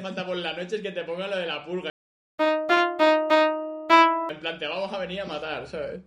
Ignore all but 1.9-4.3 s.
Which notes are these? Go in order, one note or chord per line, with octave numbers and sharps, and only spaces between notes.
D#4
F4
D#4
D#4
E4